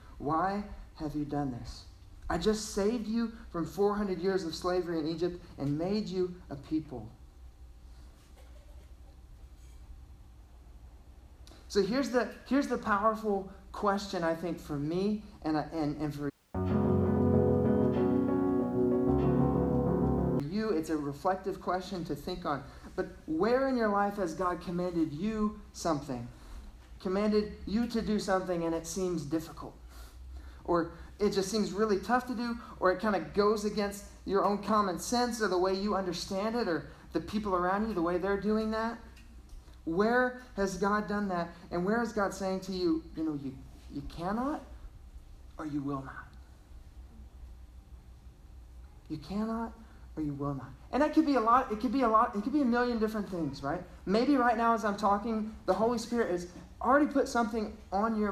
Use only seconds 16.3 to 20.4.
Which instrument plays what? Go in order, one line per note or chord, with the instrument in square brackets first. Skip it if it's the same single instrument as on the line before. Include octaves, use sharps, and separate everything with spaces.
[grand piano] F#2
C#3 G#3 B3
F#2
C#3 G#3 B3
F#2
C#3 G#3 B3
F#2
C#3 G#3 B3
B2
F#3 C#4
B2
F#3 C#4
B2
F#3 C#4
B2
F#3 C#4
C#2
C#3 F3 B3 F#4
C#2
C#3 F3 B3 F#4
C#2
C#3 F3 B3 F#4
C#2
C#3 F3 B3 F#4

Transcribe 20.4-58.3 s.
you. It's a reflective question to think on. But where in your life has God commanded you something? Commanded you to do something and it seems difficult? Or it just seems really tough to do? Or it kind of goes against your own common sense or the way you understand it or the people around you, the way they're doing that? Where has God done that? And where is God saying to you, you know, you, you cannot? Or you will not. You cannot or you will not. And that could be a lot, it could be a lot, it could be a million different things, right? Maybe right now as I'm talking, the Holy Spirit has already put something on your